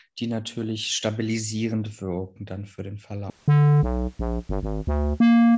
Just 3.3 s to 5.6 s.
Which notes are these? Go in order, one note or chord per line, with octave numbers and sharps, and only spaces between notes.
D3
B1
A#1
G1
G#1
D2
A#3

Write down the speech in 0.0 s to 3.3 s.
die natürlich stabilisierend wirken dann für den Verlauf.